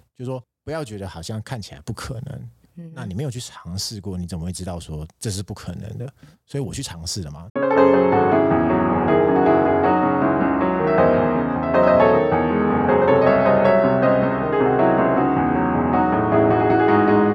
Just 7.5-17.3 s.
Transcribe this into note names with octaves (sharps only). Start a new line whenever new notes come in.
C#3 C#5
C5
A4
F#2 G#4 C5
F#3 G#4 C5
G#1 F#4 A4
C#3 E4 G#4
E2
F#3
F#1
D#3 E4 G#4
F#2
F#4
F#1 E4 G#4
F#1 E4 G#4
F#3 D#4 F#4
C#3
C#2 E4
C#2
F#3
D#3
E5
E2 C5 D#5
E2
C#3
E2
E5
F#3 C5 D#5
E5
C5 D#5
E1
A4 C#5
D#3
E2
G#3
F#1
F#3 G#4 C5
C5
C3 A4 C#5
D#5
C2 C#5 E5
C2 C5 D#5
F#3 C#5 E5
C3
C#2 C5 D#5
C#2
D#3
G#4
C3
F#4
F#3 E4
C#2 E4
C#3 D#4 F#4
E2
F#3
E1
F#3 D#4 F#4
A2
A1 E4 G#4
A1 F#4
G#4
E3 F#4
G#4
G#2 D#4 F#4
G#3 D#4